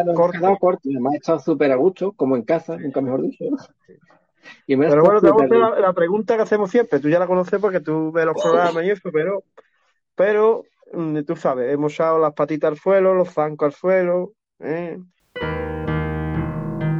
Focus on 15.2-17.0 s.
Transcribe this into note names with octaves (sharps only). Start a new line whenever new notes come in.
B4
D#2 A#4
D#2
E1
D#3